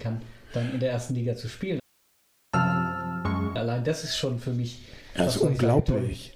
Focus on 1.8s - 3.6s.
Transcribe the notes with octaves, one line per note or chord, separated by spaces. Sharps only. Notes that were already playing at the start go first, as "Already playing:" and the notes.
F#2 C3 F3 A5 E6 F6
F#2 G#3 C#6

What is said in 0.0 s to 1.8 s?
kann, dann in der ersten Liga zu spielen.